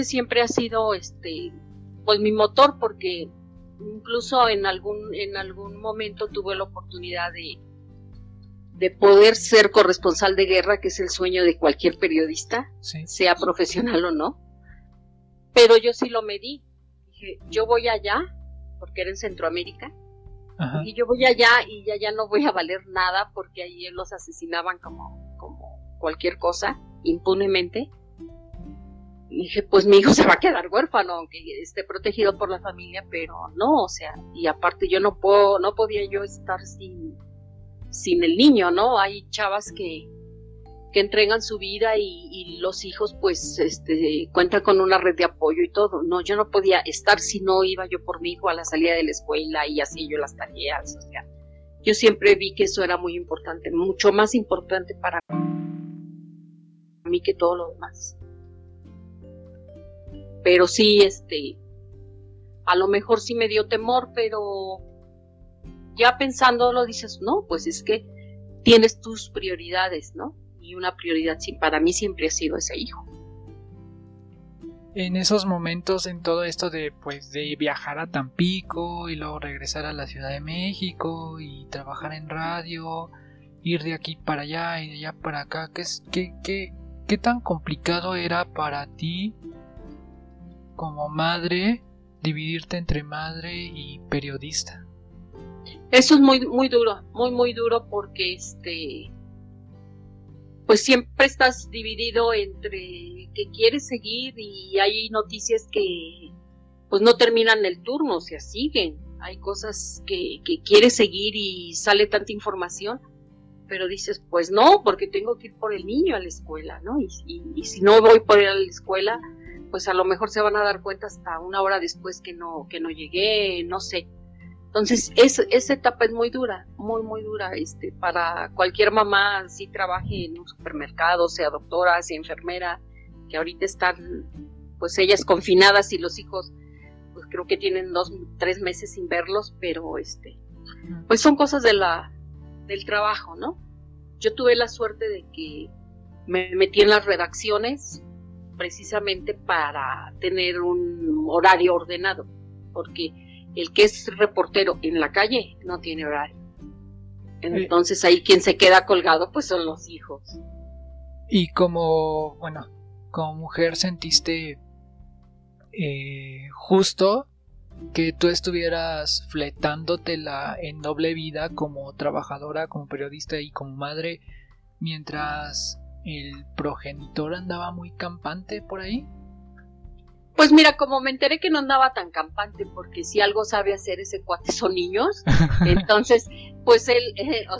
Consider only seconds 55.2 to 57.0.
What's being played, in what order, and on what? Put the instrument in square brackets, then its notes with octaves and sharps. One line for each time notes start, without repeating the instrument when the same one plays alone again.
[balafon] E3 F#3 G#3 D4 E4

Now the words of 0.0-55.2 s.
siempre ha sido este pues mi motor porque incluso en algún en algún momento tuve la oportunidad de de poder ser corresponsal de guerra, que es el sueño de cualquier periodista, sea profesional o no. Pero yo sí lo medí. Dije, yo voy allá, porque era en Centroamérica, y yo voy allá y ya, ya no voy a valer nada porque ahí los asesinaban como, como cualquier cosa, impunemente. Y dije, pues mi hijo se va a quedar huérfano, aunque esté protegido por la familia, pero no, o sea, y aparte yo no puedo, no podía yo estar sin, sin el niño, ¿no? Hay chavas que, que entregan su vida y, los hijos pues este, cuentan con una red de apoyo y todo. No, yo no podía estar si no iba yo por mi hijo a la salida de la escuela y así yo las tareas. O sea, yo siempre vi que eso era muy importante, mucho más importante para